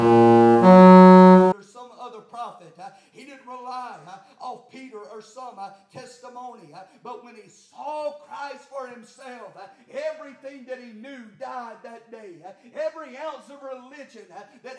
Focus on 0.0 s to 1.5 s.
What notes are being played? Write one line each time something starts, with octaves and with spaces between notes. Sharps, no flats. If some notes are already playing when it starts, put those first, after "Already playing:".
Already playing: A#2
F#3